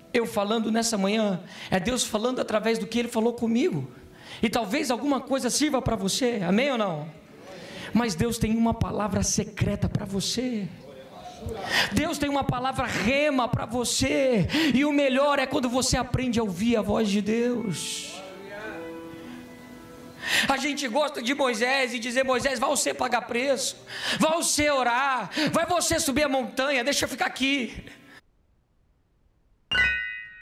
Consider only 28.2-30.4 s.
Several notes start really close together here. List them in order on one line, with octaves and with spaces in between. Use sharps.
F7 F#6 B6 A#6 D#7